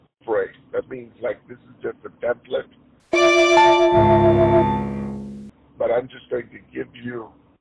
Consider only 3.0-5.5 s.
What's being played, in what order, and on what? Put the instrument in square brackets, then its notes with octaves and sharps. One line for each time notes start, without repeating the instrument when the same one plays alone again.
[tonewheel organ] F4 E5 [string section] D5 D6
[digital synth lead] A5
[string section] G#1 C#2 G#2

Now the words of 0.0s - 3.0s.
pray. That means like this is just a template